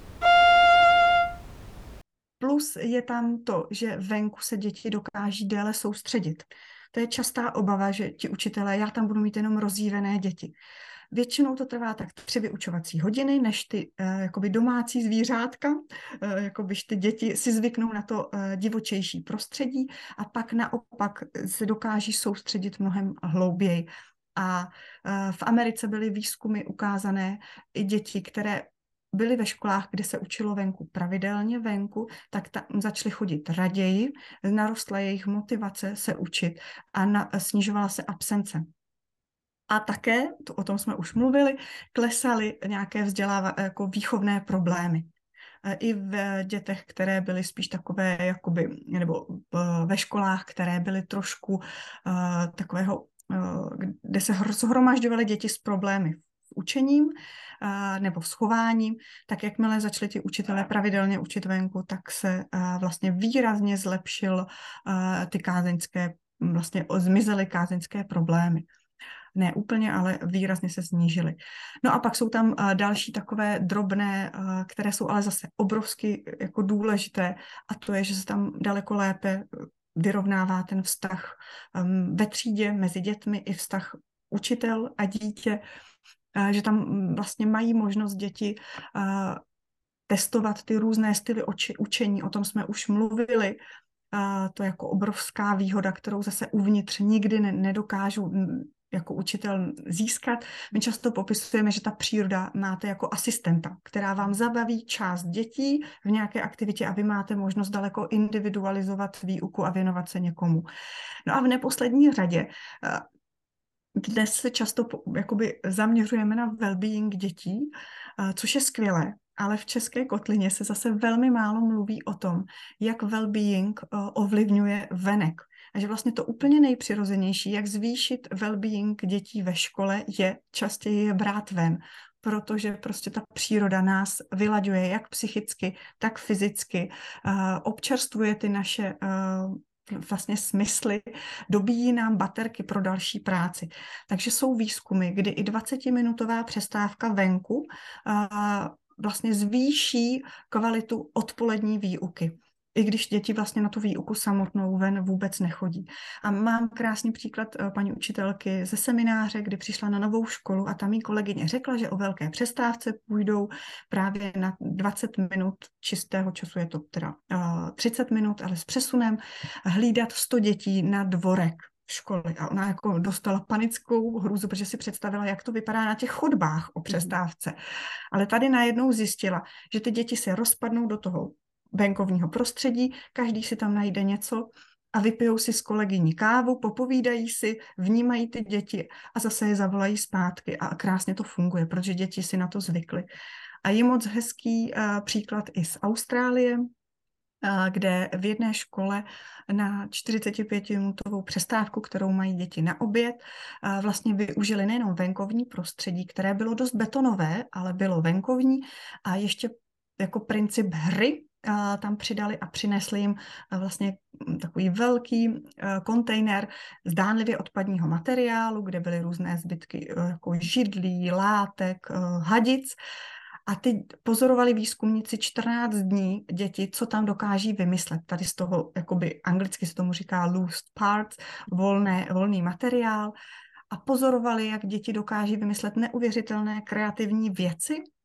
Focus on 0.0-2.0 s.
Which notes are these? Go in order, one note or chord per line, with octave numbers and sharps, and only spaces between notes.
F5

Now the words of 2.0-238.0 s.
Plus je tam to, že venku se děti dokáží déle soustředit. To je častá obava, že ti učitelé, já tam budu mít jenom rozjívené děti. Většinou to trvá tak tři vyučovací hodiny, než ty uh, jakoby domácí zvířátka, uh, jakoby ty děti si zvyknou na to uh, divočejší prostředí a pak naopak se dokáží soustředit mnohem hlouběji. A v Americe byly výzkumy ukázané i děti, které byli ve školách, kde se učilo venku pravidelně venku, tak tam začali chodit raději, narostla jejich motivace se učit a na, snižovala se absence. A také, to, o tom jsme už mluvili, klesaly nějaké vzdělává, jako výchovné problémy. E, I v dětech, které byly spíš takové, jakoby, nebo ve školách, které byly trošku uh, takového, uh, kde se zhromažďovaly děti s problémy v učením nebo v schováním, tak jakmile začali ti učitelé pravidelně učit venku, tak se vlastně výrazně zlepšil ty kázeňské, vlastně zmizely kázeňské problémy ne úplně, ale výrazně se snížily. No a pak jsou tam uh, další takové drobné, uh, které jsou ale zase obrovsky jako důležité. A to je, že se tam daleko lépe vyrovnává ten vztah um, ve třídě mezi dětmi i vztah učitel a dítě, že tam vlastně mají možnost děti testovat ty různé styly učení, o tom jsme už mluvili, to je jako obrovská výhoda, kterou zase uvnitř nikdy ne, nedokážu jako učitel získat. My často popisujeme, že ta příroda máte jako asistenta, která vám zabaví část dětí v nějaké aktivitě a vy máte možnost daleko individualizovat výuku a věnovat se někomu. No a v neposlední řadě eh, dnes se často jakoby zaměřujeme na well-being dětí, eh, což je skvělé, ale v české kotlině se zase velmi málo mluví o tom, jak well-being eh, ovlivňuje venek. A že vlastně to úplně nejpřirozenější, jak zvýšit well-being dětí ve škole, je častěji je brát ven, protože prostě ta příroda nás vylaďuje jak psychicky, tak fyzicky, občerstvuje ty naše vlastně smysly, dobíjí nám baterky pro další práci. Takže jsou výzkumy, kdy i 20-minutová přestávka venku vlastně zvýší kvalitu odpolední výuky i když děti vlastně na tu výuku samotnou ven vůbec nechodí. A mám krásný příklad eh, paní učitelky ze semináře, kdy přišla na novou školu a tam jí kolegyně řekla, že o velké přestávce půjdou právě na 20 minut čistého času, je to teda uh, eh, 30 minut, ale s přesunem, hlídat 100 dětí na dvorek školy a ona jako dostala panickou hrůzu, protože si představila, jak to vypadá na těch chodbách o mhm. přestávce. Ale tady najednou zjistila, že ty děti se rozpadnou do toho venkovního prostředí, každý si tam najde něco a vypijou si s kolegyní kávu, popovídají si, vnímají ty děti a zase je zavolají zpátky a krásně to funguje, protože děti si na to zvykly. A je moc hezký uh, příklad i z Austrálie, kde v jedné škole na 45-minutovou přestávku, kterou mají děti na oběd, vlastně využili nejenom venkovní prostředí, které bylo dost betonové, ale bylo venkovní a ještě jako princip hry tam přidali a přinesli jim vlastně takový velký kontejner zdánlivě odpadního materiálu, kde byly různé zbytky jako židlí, látek, hadic a ty pozorovali výzkumníci 14 dní děti, co tam dokáží vymyslet. Tady z toho, jakoby anglicky se tomu říká loose parts, volné, volný materiál. A pozorovali, jak děti dokáží vymyslet neuvěřitelné kreativní věci,